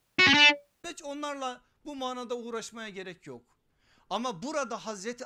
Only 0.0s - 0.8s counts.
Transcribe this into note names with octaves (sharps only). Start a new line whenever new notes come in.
F#4
C#4
D4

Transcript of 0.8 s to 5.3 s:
hiç onlarla bu manada uğraşmaya gerek yok. Ama burada Hazreti